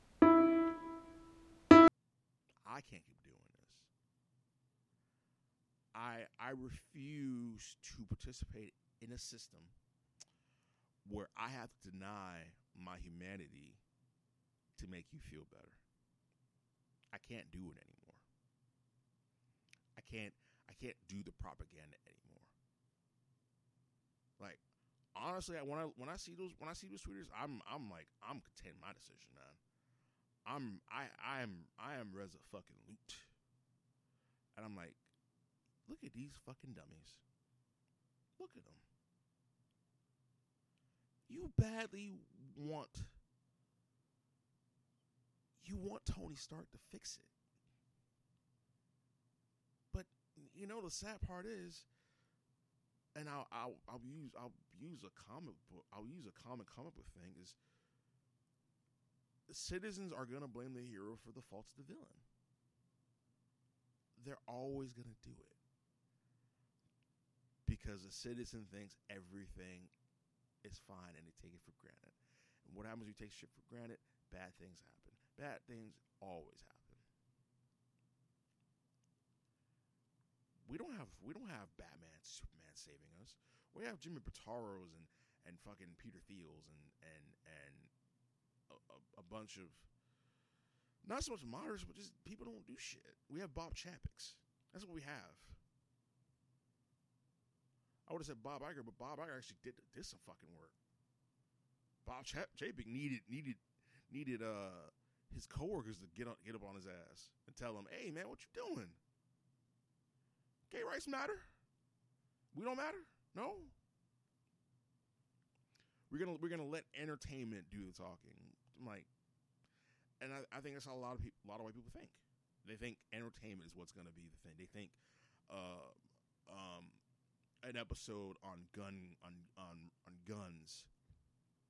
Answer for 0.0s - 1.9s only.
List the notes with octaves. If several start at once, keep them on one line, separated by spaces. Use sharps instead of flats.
E4
E4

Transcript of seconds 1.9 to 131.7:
I can't keep doing this. I I refuse to participate in a system where I have to deny my humanity to make you feel better. I can't do it anymore. I can't I can't do the propaganda anymore. Like honestly, when I when I see those when I see those tweeters, I'm I'm like I'm content my decision, man. I'm I I am I am Reza fucking loot. And I'm like, look at these fucking dummies. Look at them you badly want you want Tony Stark to fix it. But you know the sad part is and I'll, I'll I'll use I'll use a comic book I'll use a comic comic book thing is citizens are gonna blame the hero for the faults of the villain. They're always gonna do it because the citizen thinks everything is fine and they take it for granted. And what happens when you take shit for granted? Bad things happen. Bad things always happen. We don't have we don't have Batman, Superman saving us. We have Jimmy Pataros and and fucking Peter Thiels and and and a, a, bunch of not so much moderates, but just people don't do shit. We have Bob Chapeks. That's what we have. I would have said Bob Iger, but Bob Iger actually did did some fucking work. Bob Ch- Chapek needed needed needed uh his coworkers to get on, get up on his ass and tell him, "Hey man, what you doing? Gay rights matter. We don't matter. No. We're gonna we're gonna let entertainment do the talking. I'm like, and I, I think that's how a lot of people, a lot of white people think. They think entertainment is what's gonna be the thing. They think, uh, um, an episode on gun on on on guns